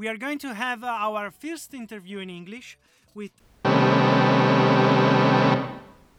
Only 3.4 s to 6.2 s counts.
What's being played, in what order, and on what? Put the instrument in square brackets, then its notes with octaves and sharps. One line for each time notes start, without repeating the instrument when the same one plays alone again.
[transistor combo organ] C3 D#3 G3 A3 B3 C#4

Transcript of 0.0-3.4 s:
we are going to have our first interview in English with